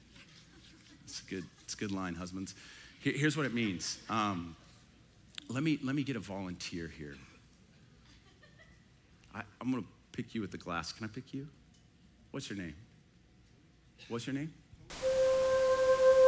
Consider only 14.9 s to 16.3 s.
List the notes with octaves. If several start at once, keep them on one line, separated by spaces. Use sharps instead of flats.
C5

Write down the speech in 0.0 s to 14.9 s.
It's a good, it's a good line, husbands. Here- here's what it means. Um, let, me, let me get a volunteer here. I, I'm gonna pick you with the glass. Can I pick you? What's your name? What's your name?